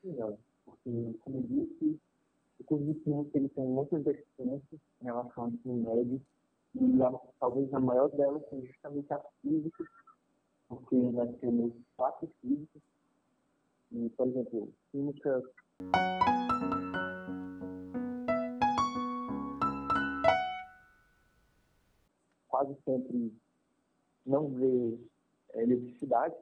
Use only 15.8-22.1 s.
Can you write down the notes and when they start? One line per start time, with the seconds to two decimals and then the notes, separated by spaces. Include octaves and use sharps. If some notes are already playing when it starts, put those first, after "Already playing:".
Already playing: F#2
15.94 F#3 F#5
16.21 B5
16.27 B3 G#5
16.49 E6
16.61 F#2
16.72 E6
16.94 F#3 F#6
17.27 F#2
17.61 F#2
17.94 B3
18.28 B3 E5
18.61 B3 G#5
18.78 C#6
18.95 B3
19.28 C#2
19.62 C#2 E6
19.90 E6
19.95 C#2 F#6
20.24 E5
20.28 F#5